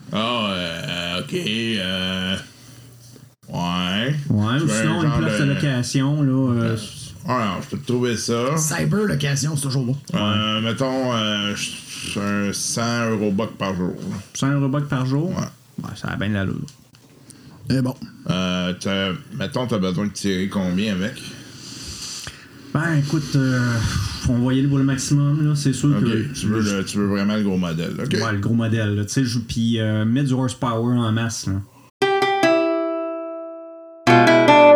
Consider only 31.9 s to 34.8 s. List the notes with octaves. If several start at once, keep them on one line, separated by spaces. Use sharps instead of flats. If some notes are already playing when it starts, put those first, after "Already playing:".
G4
G4
E4
B2 G#3 F4
E4
D4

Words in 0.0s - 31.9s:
Ah, euh, OK. Euh... Ouais. Ouais, ou veux un sinon, une place de location, là. euh, Ah, non, je peux te trouver ça. Cyber location, c'est toujours bon. Euh, mettons, euh, un 100 euros bucks par jour. 100 euros bucks par jour? Ouais. Ouais, ça a bien l'allure. Eh bon. Euh, t'as- mettons, t'as besoin de tirer combien avec? Ben, écoute, euh, aller pour le maximum, là. C'est sûr que. tu veux, le- tu veux vraiment le gros modèle. Ok, Ouais, le gros modèle, là. Tu sais, je- puis euh, mettre du horsepower en masse, là.